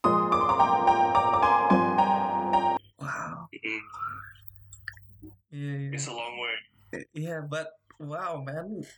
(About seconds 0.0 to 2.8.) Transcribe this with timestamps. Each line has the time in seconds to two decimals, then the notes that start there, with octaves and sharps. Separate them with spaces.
0.04 A#2 F3 G#3 C6 D#6
0.32 D6
0.41 C6
0.49 A#5 D6
0.59 G5 A#5
0.87 G5 A#5
1.15 A#5 D6
1.34 D6
1.42 G#5 C6
1.70 G2 F3 C4 G#5 C6
1.98 G5 A#5
2.53 G5 A#5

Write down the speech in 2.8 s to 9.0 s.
Wow. Mm -hmm. yeah, yeah. it's a long way. Yeah but wow man.